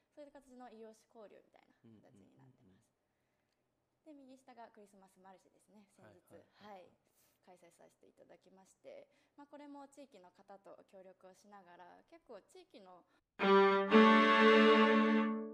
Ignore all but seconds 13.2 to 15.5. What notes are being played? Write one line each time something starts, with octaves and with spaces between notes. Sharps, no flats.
G3
A3 D4 C#5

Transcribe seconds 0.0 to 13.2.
そういう形の異業種交流みたいな形になってます。で右下がクリスマスマルシェですね先日。はいはい開催させていただきまして、まあ、これも地域の方と協力をしながら結構地域の